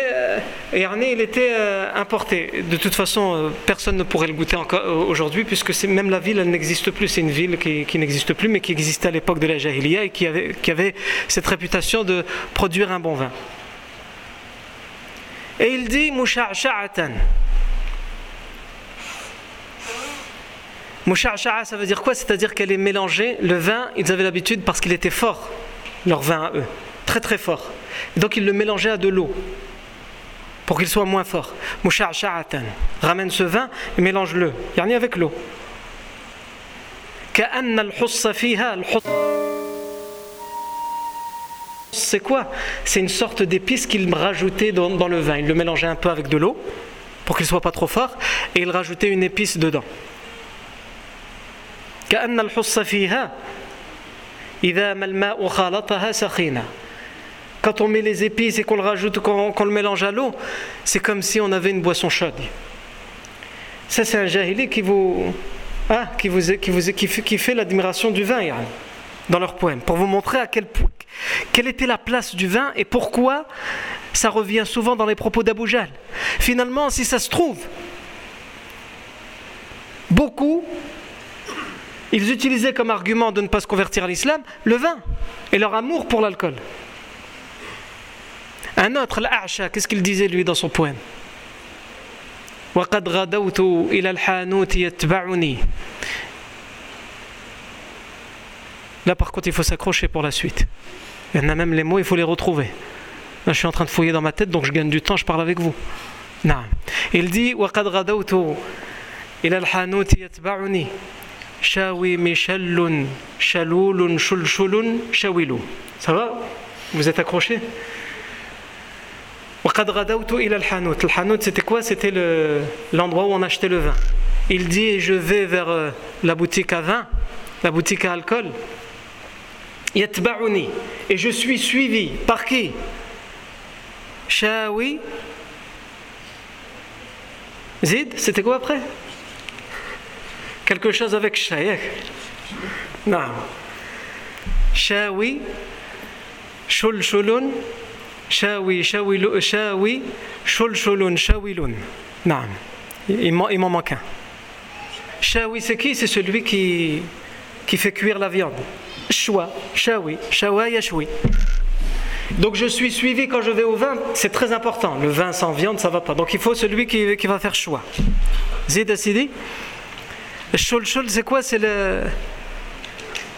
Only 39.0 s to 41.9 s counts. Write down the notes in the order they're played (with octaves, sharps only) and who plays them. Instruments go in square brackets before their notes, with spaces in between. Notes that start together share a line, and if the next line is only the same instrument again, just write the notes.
[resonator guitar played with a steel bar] G#3 D4
[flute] A#5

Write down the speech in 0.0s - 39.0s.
euh, il était euh, importé. De toute façon, euh, personne ne pourrait le goûter encore aujourd'hui, puisque même la ville, n'existe plus. C'est une ville qui, n'existe plus, mais qui existait à l'époque de la Jahiliya et qui avait, cette réputation de produire un bon vin. Et il dit Musha'sha'atan. Musha'sha'a, ça veut dire quoi? C'est-à-dire qu'elle est mélangée. Le vin, ils avaient l'habitude, parce qu'il était fort, leur vin à eux, très très fort. Donc ils le mélangeaient à de l'eau pour qu'il soit moins fort. Musha'sha'atan. Ramène ce vin et mélange-le. Yani avec l'eau. Le